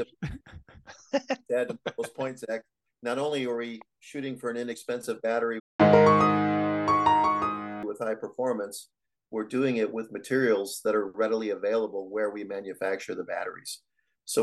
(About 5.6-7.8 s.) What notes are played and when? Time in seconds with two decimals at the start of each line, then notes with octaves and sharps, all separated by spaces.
5.80 G#2 D#3 G#3
5.93 A#4
6.06 C#6
6.21 D#6
6.88 C#6
7.06 A#5
7.24 C#6
7.42 D#6